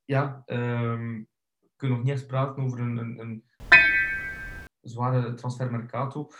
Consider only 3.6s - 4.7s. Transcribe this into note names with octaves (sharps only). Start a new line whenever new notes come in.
G6 A6 B6 C#7 D#7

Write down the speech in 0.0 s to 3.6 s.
Ja, um, we kunnen nog niet eens praten over een, een, een